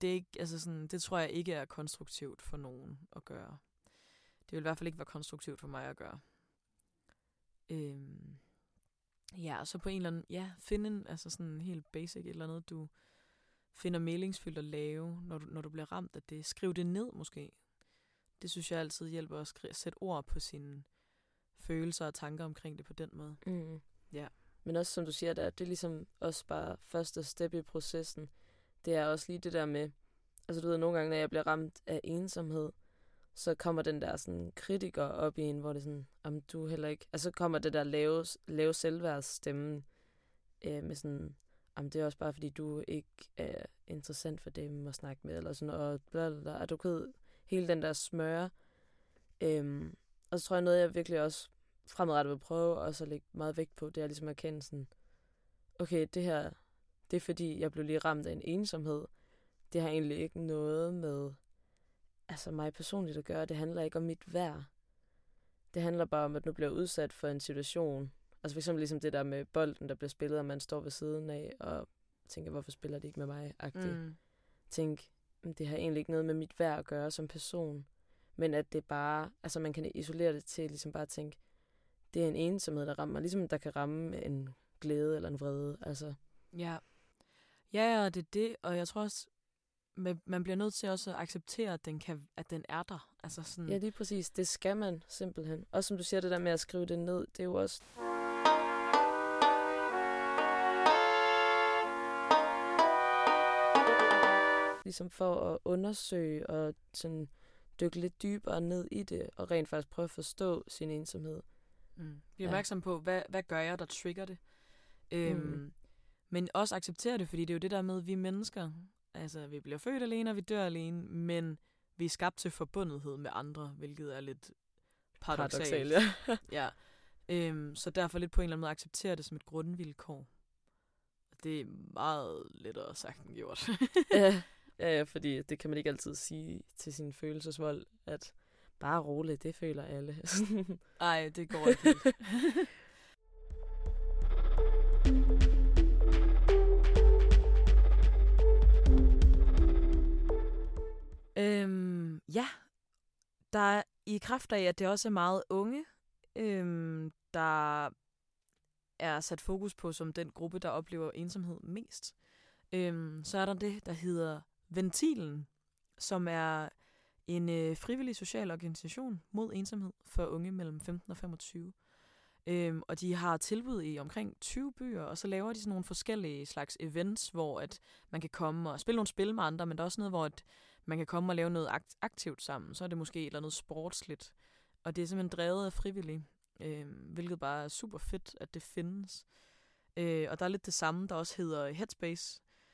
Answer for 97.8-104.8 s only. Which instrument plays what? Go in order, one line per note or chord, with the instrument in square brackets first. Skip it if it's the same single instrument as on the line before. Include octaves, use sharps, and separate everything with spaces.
[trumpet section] A#3 C#4 F4
[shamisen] D#4
[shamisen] D4 [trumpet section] D#4 G4 B4
[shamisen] D4
[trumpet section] A#3 C#4 F#4
[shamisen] D#4
[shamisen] D#4 [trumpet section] F4 A4 C#5 F5
[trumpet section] A#3 C#4 F4
[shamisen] D#4
[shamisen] E4 [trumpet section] F#4 B4 D#5 G5
[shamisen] D#4
[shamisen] C#4 [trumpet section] D#4 G4 B4 D5
[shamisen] A#3
A3
G#3
G3